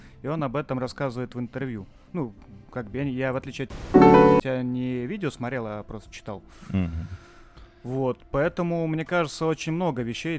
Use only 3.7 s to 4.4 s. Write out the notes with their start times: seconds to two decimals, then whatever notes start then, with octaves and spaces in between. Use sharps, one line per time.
3.94 D3 F#3 A3 C#4 F#4
4.02 A4
4.14 B4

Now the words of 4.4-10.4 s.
тебя, не видео смотрел, а просто читал. Мгм. Вот, поэтому, мне кажется, очень много вещей